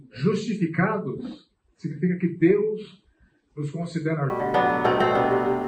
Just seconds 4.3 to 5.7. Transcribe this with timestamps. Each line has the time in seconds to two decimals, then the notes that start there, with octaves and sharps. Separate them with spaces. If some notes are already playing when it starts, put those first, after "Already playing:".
Already playing: B2 G3 A3
4.40 D3
4.54 F#3 B3 D4
4.69 F#3
4.84 B2 A3 C4
5.00 B2 A3 C4
5.15 C3 B3 D4
5.31 C3
5.46 C3